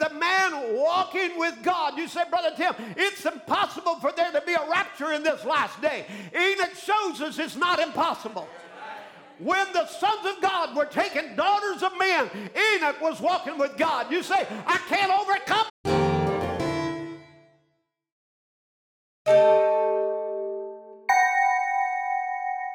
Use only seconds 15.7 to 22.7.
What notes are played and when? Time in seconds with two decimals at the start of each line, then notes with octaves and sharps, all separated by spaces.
15.85 F2 D#3 A#3 G4
16.27 G3
16.41 F2 F4
16.60 D3 E4
19.26 A3 G4 A4 D#5
21.09 F#5 G5 B5 A#6 C#7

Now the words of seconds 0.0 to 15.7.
a man walking with God. You say, Brother Tim, it's impossible for there to be a rapture in this last day. Enoch shows us it's not impossible. When the sons of God were taking daughters of men, Enoch was walking with God. You say, I can't overcome